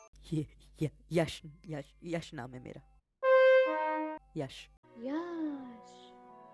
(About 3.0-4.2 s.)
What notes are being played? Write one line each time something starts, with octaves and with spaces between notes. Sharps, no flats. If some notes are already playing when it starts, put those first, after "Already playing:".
C5
D#4